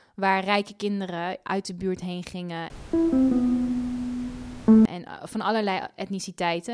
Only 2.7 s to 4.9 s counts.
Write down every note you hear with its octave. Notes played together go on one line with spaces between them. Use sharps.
E4
C4
B3
A3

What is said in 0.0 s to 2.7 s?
Waar rijke kinderen uit de buurt heen gingen.